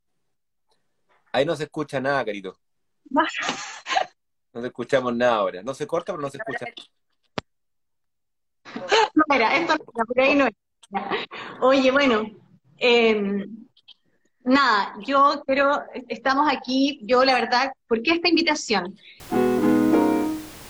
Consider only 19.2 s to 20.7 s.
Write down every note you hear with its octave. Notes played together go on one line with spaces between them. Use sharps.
B2 G#3 B3 F#4
B2 G#3 B3 D#4
B2 G#3 C#4 F4 A#4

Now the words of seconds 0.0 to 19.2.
Ahí no se escucha nada, carito. No se escuchamos nada ahora. No se corta, pero no se escucha. No, mira, esto por ahí no es. Oye, bueno, eh, nada, yo quiero, estamos aquí, yo la verdad, ¿por qué esta invitación?